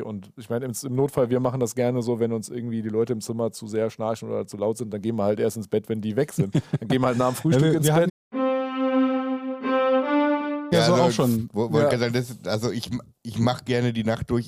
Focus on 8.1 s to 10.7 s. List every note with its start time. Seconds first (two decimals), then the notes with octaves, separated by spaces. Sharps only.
8.35 C4
9.63 C4
10.06 D4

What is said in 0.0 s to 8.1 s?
Und ich meine, im, im Notfall, wir machen das gerne so, wenn uns irgendwie die Leute im Zimmer zu sehr schnarchen oder zu laut sind, dann gehen wir halt erst ins Bett, wenn die weg sind. Dann gehen wir halt nach dem Frühstück Ja, wir- ins wir Bett.